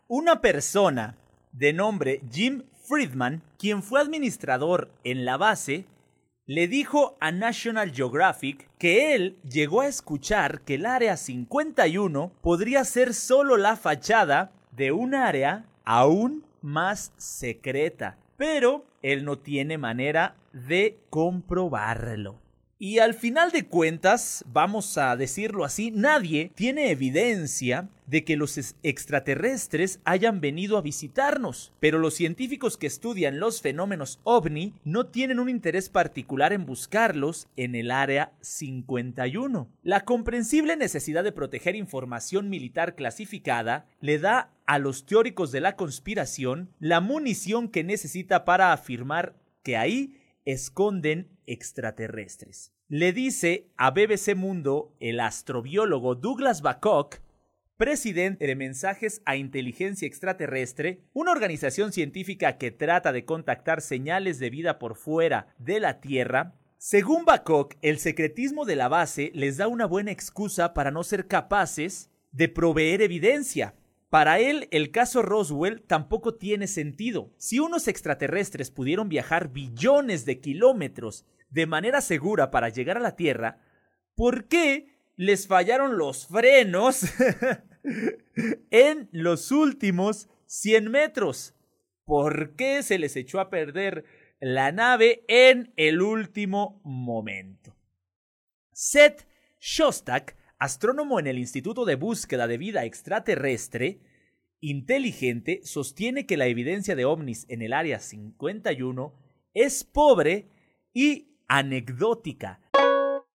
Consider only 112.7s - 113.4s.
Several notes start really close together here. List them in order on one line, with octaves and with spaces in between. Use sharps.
C#5 C#4 B4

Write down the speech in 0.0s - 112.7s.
Una persona de nombre Jim Friedman, quien fue administrador en la base, le dijo a National Geographic que él llegó a escuchar que el Área 51 podría ser solo la fachada de un área aún más secreta. Pero él no tiene manera de comprobarlo. Y al final de cuentas, vamos a decirlo así, nadie tiene evidencia de que los extraterrestres hayan venido a visitarnos, pero los científicos que estudian los fenómenos ovni no tienen un interés particular en buscarlos en el área 51. La comprensible necesidad de proteger información militar clasificada le da a los teóricos de la conspiración la munición que necesita para afirmar que ahí esconden extraterrestres. Le dice a BBC Mundo el astrobiólogo Douglas Bacock, presidente de Mensajes a Inteligencia Extraterrestre, una organización científica que trata de contactar señales de vida por fuera de la Tierra, según Bacock, el secretismo de la base les da una buena excusa para no ser capaces de proveer evidencia. Para él, el caso Roswell tampoco tiene sentido. Si unos extraterrestres pudieron viajar billones de kilómetros de manera segura para llegar a la Tierra, ¿por qué les fallaron los frenos en los últimos 100 metros. ¿Por qué se les echó a perder la nave en el último momento? Seth Shostak, astrónomo en el Instituto de Búsqueda de Vida Extraterrestre, inteligente, sostiene que la evidencia de ovnis en el Área 51 es pobre y anecdótica.